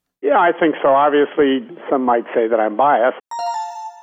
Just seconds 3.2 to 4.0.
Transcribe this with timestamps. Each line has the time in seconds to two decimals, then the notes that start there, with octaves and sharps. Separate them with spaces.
3.31 A#5
3.39 F5
3.46 A#5
3.54 A5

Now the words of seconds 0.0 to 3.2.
Yeah, I think so. Obviously, some might say that I'm biased